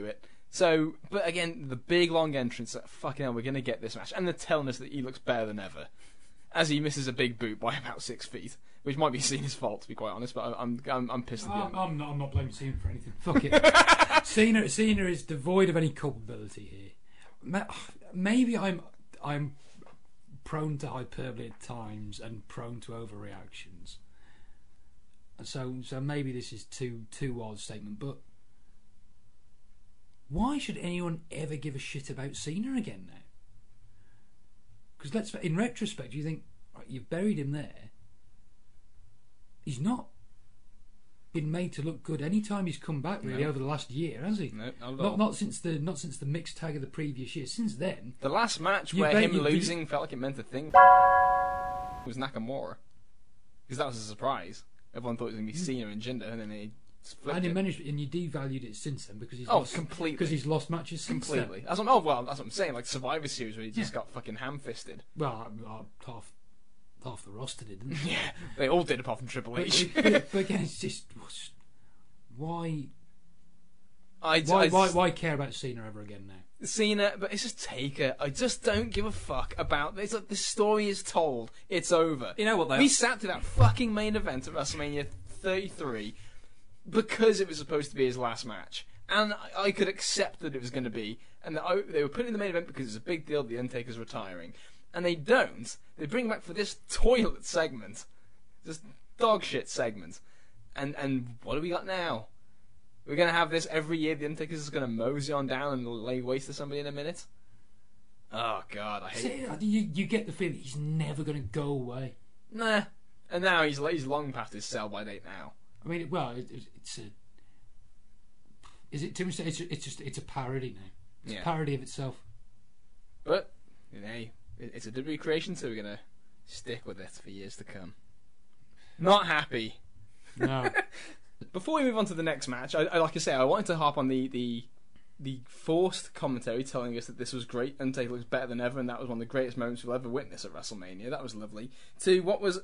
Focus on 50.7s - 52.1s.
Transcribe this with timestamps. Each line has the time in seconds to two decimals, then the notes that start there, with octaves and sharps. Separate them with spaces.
50.74 C#5 F#5 B5 C#6 F6 G#6